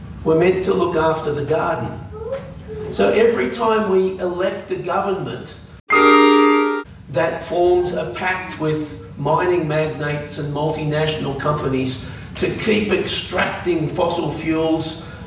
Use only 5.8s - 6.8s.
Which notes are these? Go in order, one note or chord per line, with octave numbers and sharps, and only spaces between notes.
D4 G4 G#4 A#4 D#6 C7